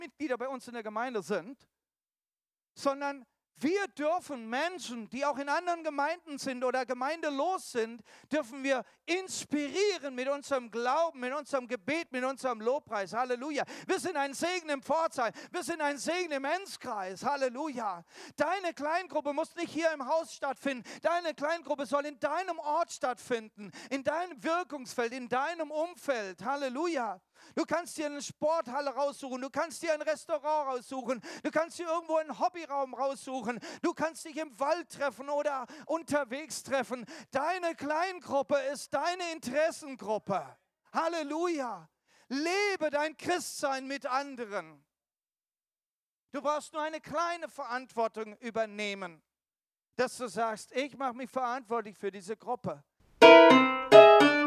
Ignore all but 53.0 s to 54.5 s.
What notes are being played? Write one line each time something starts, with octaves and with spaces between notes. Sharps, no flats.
E4 A#4 B4
C4
G#4 D#5 E5
D4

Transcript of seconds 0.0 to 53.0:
Mitglieder bei uns in der Gemeinde sind, sondern wir dürfen Menschen, die auch in anderen Gemeinden sind oder gemeindelos sind, dürfen wir inspirieren mit unserem Glauben, mit unserem Gebet, mit unserem Lobpreis. Halleluja. Wir sind ein Segen im Pforzheim. Wir sind ein Segen im Enzkreis. Halleluja. Deine Kleingruppe muss nicht hier im Haus stattfinden. Deine Kleingruppe soll in deinem Ort stattfinden, in deinem Wirkungsfeld, in deinem Umfeld. Halleluja. Du kannst dir eine Sporthalle raussuchen, du kannst dir ein Restaurant raussuchen, du kannst dir irgendwo einen Hobbyraum raussuchen, du kannst dich im Wald treffen oder unterwegs treffen. Deine Kleingruppe ist deine Interessengruppe. Halleluja. Lebe dein Christsein mit anderen. Du brauchst nur eine kleine Verantwortung übernehmen, dass du sagst, ich mache mich verantwortlich für diese Gruppe.